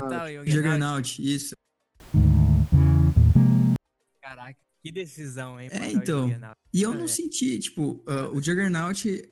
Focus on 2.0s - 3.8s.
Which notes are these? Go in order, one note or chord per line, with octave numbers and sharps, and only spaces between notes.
D2 G#2 D#3
E2 C#3 E3
D#2 A2
C3 F3 G#3 A#3